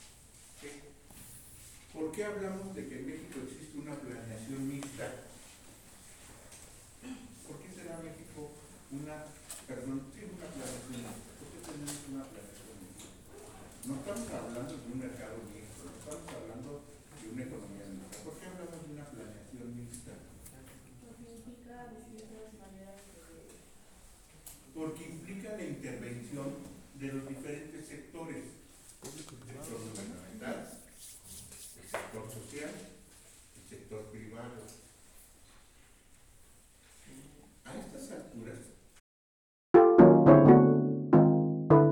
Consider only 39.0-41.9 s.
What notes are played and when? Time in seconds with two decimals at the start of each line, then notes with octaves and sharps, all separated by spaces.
39.74 F4 G4 A4
39.99 D#3 F#3 A#3 C#4 D#4 F4
40.26 D3 C4 E4 G#4 C5 C#5
40.45 D3 A3 B3 D4 F#4
41.13 D#3 G#3 C4 D#4 F4
41.70 D3 E4 A4 B4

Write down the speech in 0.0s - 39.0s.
¿Por qué hablamos de que en México existe una planeación mixta? ¿Por qué será México una, perdón, sí, una planeación mixta? ¿Por qué tenemos una planeación mixta? No estamos hablando de un mercado mixto, no estamos hablando de una economía mixta. ¿Por qué hablamos de una planeación mixta? Porque implica distintas maneras de Porque implica la intervención de los diferentes sectores, el sector gubernamental, el sector social, el sector privado. A estas alturas,